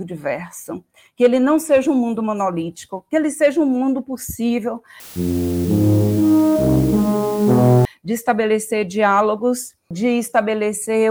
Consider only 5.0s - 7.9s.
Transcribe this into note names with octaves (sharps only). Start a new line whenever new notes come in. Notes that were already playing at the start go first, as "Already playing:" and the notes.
F2
G#2
D#4
C2
G#3
B2